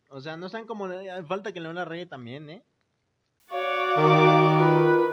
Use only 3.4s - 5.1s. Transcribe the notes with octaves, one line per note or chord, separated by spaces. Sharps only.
F#4 C#5 D5 F5
D#3 D6
F4 B4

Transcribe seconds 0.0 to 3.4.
O sea, no sean como... Falta que León la regue también, ¿eh?